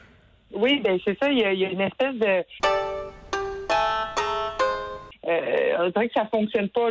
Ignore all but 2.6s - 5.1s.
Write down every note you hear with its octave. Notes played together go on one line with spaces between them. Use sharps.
G4 A4 D5
G4
A3 G#5
A3 G#4 A#5
G#3 C5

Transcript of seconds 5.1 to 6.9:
euh, on dirait que ça fonctionne pas.